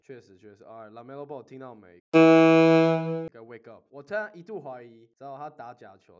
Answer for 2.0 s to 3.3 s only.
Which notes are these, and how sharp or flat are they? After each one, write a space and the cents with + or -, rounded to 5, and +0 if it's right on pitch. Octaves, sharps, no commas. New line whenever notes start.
E3 -20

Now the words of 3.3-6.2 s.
该 wake up！我突然一度怀疑，知道他打假球。